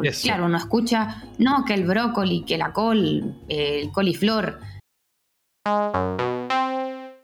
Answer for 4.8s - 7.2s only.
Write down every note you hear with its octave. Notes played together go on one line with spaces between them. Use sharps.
G#3
F#2
B2
C4